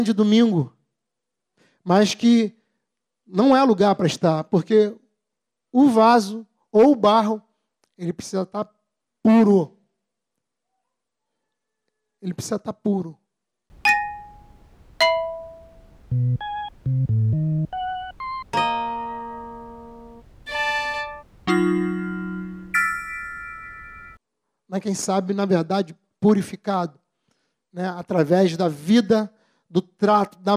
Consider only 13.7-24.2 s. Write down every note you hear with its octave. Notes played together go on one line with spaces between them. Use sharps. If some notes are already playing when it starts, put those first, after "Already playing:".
G#5 A6 A#6 D#7
E5 B5 C7 F#7
B2
G#5
C3
A2
D#3
F#5
C6
A#3 D#5
D5 A5
F#3 D#4 F4 F6
E6 F6 A6 B6 D7